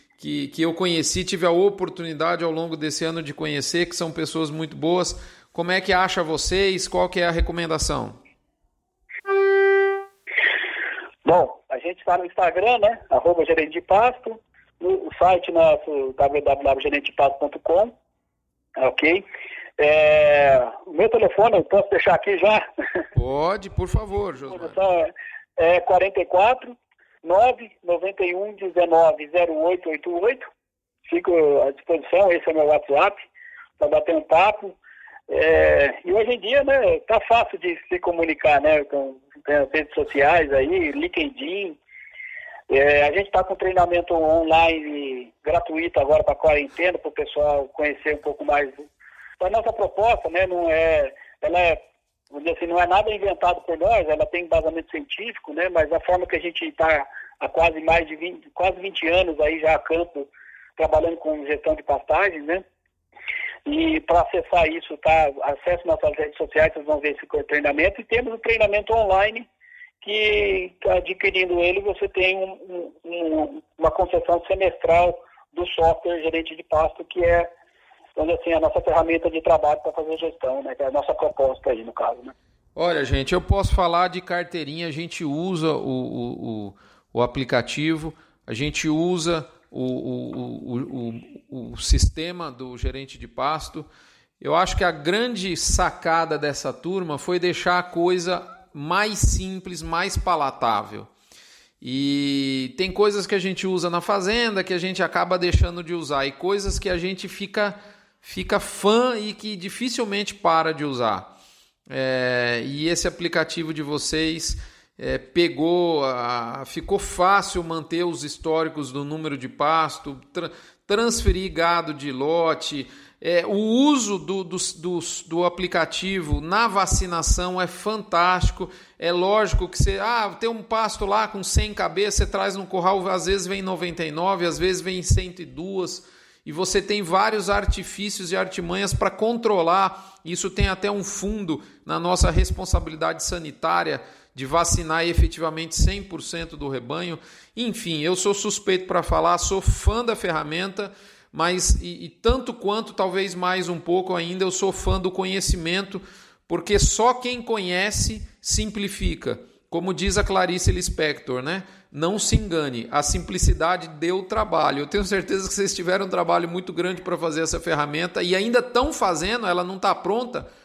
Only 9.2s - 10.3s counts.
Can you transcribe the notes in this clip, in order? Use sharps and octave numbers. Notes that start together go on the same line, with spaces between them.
G4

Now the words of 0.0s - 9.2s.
que, que eu conheci, tive a oportunidade ao longo desse ano de conhecer, que são pessoas muito boas. Como é que acha vocês? Qual que é a recomendação?